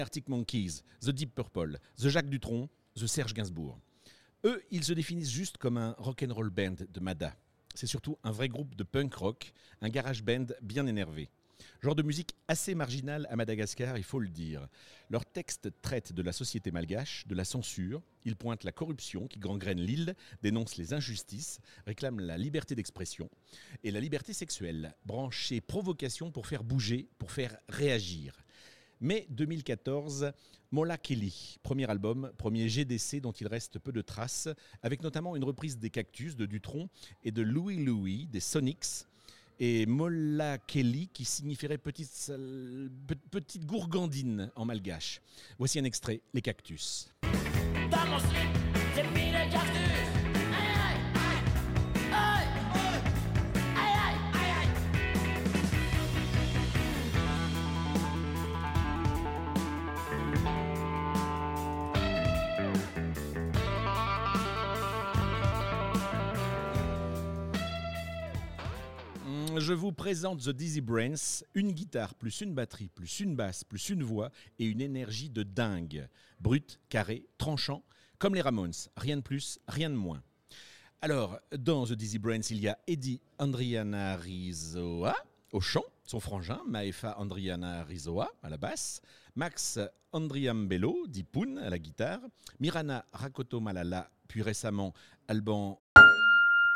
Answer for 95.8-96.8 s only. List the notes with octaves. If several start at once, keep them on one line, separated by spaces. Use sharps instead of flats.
F6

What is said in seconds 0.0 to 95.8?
Arctic Monkeys, The Deep Purple, The Jacques Dutronc, The Serge Gainsbourg. Eux, ils se définissent juste comme un rock'n'roll band de Mada. C'est surtout un vrai groupe de punk rock, un garage band bien énervé. Genre de musique assez marginal à Madagascar, il faut le dire. Leurs textes traitent de la société malgache, de la censure, ils pointent la corruption qui gangrène l'île, dénoncent les injustices, réclament la liberté d'expression et la liberté sexuelle, branchée provocation pour faire bouger, pour faire réagir. Mai 2014, Mola Kelly, premier album, premier GDC dont il reste peu de traces, avec notamment une reprise des Cactus de Dutronc et de Louis Louis des Sonics. Et Molla Kelly qui signifierait petite, gourgandine en malgache. Voici un extrait, Les Cactus. Je vous présente The Dizzy Brains, une guitare plus une batterie plus une basse plus une voix et une énergie de dingue. Brut, carré, tranchant, comme les Ramones, rien de plus, rien de moins. Alors, dans The Dizzy Brains, il y a Eddie Andriana Rizoa au chant, son frangin, Maefa Andriana Rizoa à la basse, Max Andriambello, dit à la guitare, Mirana Rakoto Malala, puis récemment Alban